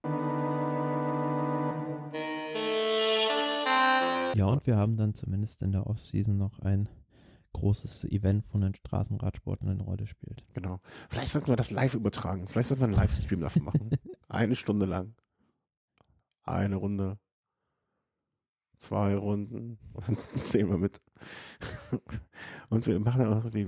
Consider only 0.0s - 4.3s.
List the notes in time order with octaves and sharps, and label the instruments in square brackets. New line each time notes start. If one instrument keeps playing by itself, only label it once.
[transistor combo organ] D3 D#3 B3
[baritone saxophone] D#3
A3
D4
C4
F2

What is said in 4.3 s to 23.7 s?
Weltrekord? und wir haben dann zumindest in der Offseason noch ein großes Event von den Straßenradsporten eine Rolle spielt. genau. Vielleicht sollten wir das live übertragen. Vielleicht sollten wir einen Livestream davon machen. Eine Stunde lang. Eine Runde. Zwei Runden. Und sehen wir mit. Und wir machen dann auch die